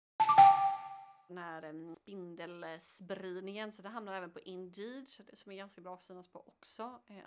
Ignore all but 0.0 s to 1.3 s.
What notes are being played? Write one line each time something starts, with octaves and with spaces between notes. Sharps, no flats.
A5
D6
G5